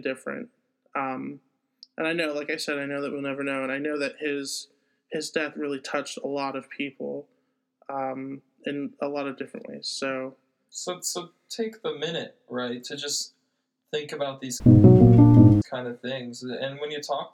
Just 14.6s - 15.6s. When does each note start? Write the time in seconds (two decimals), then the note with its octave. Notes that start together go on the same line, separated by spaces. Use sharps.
14.66 G#2 B2
14.84 B2 F#3
15.00 A#2 A#3
15.18 D4
15.36 G#2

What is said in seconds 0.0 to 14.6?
different. Um, and I know, like I said, I know that we'll never know, and I know that his his death really touched a lot of people um, in a lot of different ways. So, so so take the minute, right, to just think about these